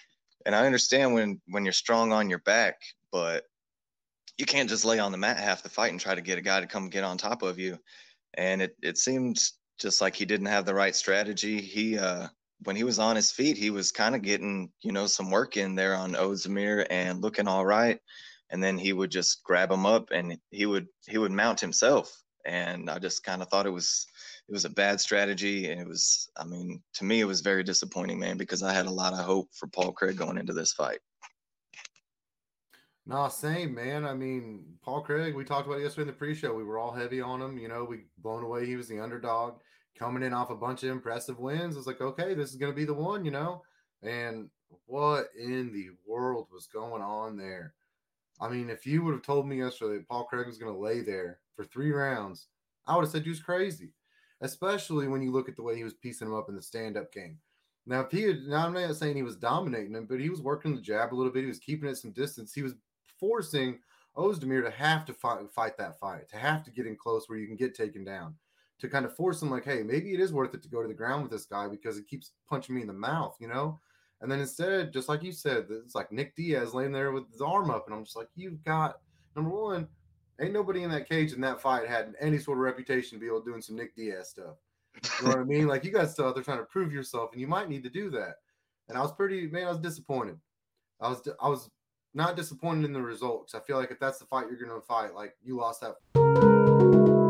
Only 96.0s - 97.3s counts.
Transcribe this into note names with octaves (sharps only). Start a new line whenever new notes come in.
C#3 A#4
B4
G#3 A#4
C#3 A#4
F#4
G#3 E4
E4